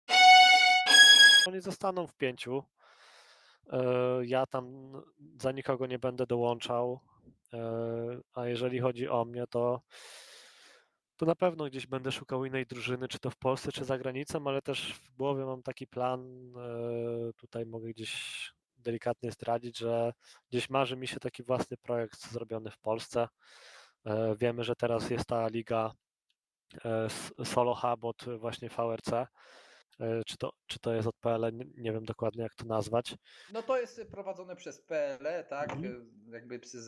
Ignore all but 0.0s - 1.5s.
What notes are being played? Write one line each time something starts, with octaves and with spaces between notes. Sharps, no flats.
F#5
G#6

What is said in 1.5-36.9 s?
oni zostaną w pięciu. Eee, ja tam za nikogo nie będę dołączał. Eee, a jeżeli chodzi o mnie, to to na pewno gdzieś będę szukał innej drużyny, czy to w Polsce, czy za granicą, ale też w głowie mam taki plan, e, tutaj mogę gdzieś delikatnie zdradzić, że gdzieś marzy mi się taki własny projekt zrobiony w Polsce. E, wiemy, że teraz jest ta liga e, Solo Hub od właśnie VRC, czy to, czy to jest od PLE, nie, wiem dokładnie jak to nazwać. No to jest prowadzone przez PLE, tak, mhm. E, jakby przez